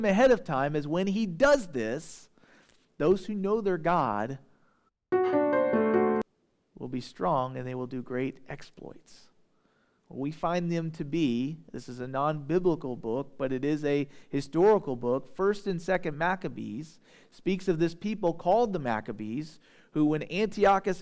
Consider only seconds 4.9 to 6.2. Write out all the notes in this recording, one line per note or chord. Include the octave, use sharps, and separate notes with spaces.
F#4
D4
C5
A3
F#4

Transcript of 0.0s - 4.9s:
ahead of time is when He does this, those who know their God